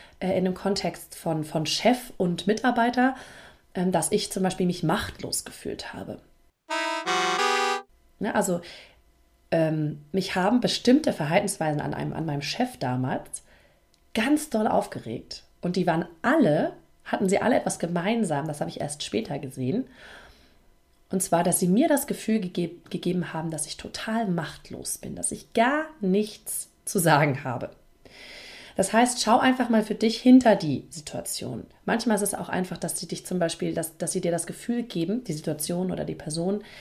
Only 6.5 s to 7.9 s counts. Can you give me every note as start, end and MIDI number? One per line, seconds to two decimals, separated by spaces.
6.70 7.00 63
6.70 7.00 64
7.07 7.37 53
7.07 7.37 55
7.07 7.37 66
7.38 7.74 59
7.38 7.74 67
7.38 7.74 68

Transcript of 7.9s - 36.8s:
Ne? Also ähm, mich haben bestimmte Verhaltensweisen an, einem, an meinem Chef damals ganz doll aufgeregt. Und die waren alle, hatten sie alle etwas gemeinsam, das habe ich erst später gesehen. Und zwar, dass sie mir das Gefühl gegeb, gegeben haben, dass ich total machtlos bin, dass ich gar nichts zu sagen habe. Das heißt, schau einfach mal für dich hinter die Situation. Manchmal ist es auch einfach, dass sie dich zum Beispiel, dass, dass sie dir das Gefühl geben, die Situation oder die Person,